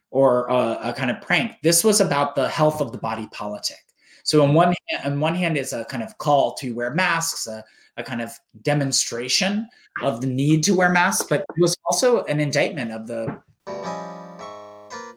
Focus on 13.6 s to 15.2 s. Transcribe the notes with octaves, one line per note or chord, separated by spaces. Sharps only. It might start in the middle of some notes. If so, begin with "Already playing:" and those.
D2 G2 B2
F3 G3 C#4 E4 D#5 G#5
G#2 E5 C#6
A#3 F4 B4 C5